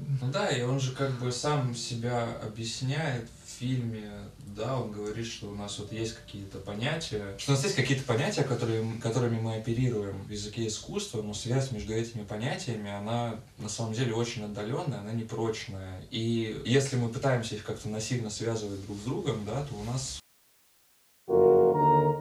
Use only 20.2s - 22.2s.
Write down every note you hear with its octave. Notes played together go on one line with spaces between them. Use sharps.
F#1 F2 F4 F#4 A#4
D#2 D3 A#4 A#5